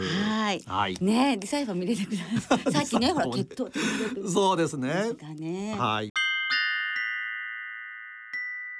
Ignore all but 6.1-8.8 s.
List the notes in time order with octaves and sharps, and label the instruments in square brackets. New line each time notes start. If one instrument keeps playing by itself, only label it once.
[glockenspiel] D#6 G6 C7 F#7 G7
D#6 F#6 A6 A#6 F7
B6
B6